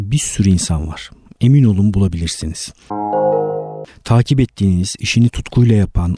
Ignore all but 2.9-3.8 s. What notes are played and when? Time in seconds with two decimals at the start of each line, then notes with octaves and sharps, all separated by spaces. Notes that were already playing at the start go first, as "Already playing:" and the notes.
Already playing: G#2
3.13 G#1 C5
3.32 A#4